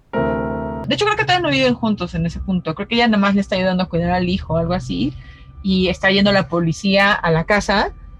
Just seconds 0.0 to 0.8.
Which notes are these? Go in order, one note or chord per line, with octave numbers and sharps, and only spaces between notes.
D2 C3 E3 A3 C4 A#4